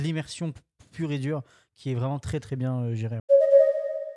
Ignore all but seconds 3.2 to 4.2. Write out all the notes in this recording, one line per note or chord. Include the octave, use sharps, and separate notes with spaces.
C#5
D#5
C#5
D#5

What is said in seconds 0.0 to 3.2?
l'immersion pure et dure qui est vraiment très, très bien euh, gérée.